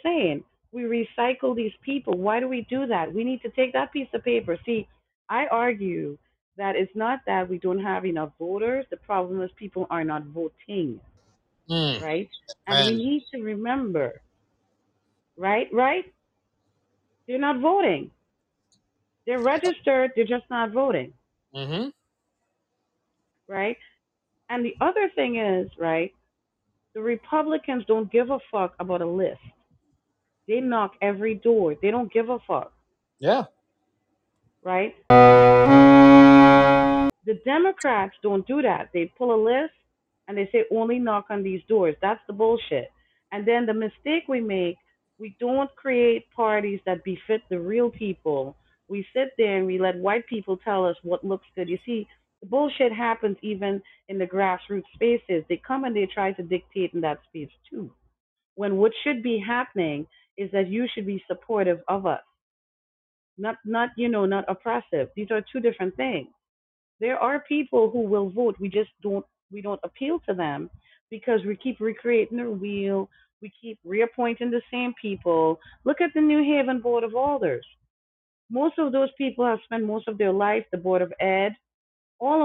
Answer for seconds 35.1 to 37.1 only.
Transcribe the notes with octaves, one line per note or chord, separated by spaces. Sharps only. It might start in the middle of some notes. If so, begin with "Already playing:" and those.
Already playing: B2 B3
C#3 C#4